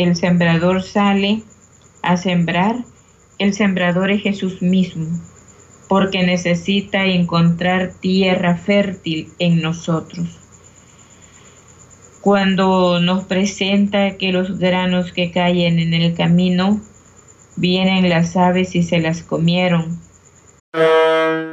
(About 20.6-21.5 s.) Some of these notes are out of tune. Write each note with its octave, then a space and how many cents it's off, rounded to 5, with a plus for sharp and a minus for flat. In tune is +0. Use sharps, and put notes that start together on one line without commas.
E3 -45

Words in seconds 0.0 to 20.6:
el sembrador sale a sembrar, el sembrador es Jesús mismo porque necesita encontrar tierra fértil en nosotros. Cuando nos presenta que los granos que caen en el camino, vienen las aves y se las comieron,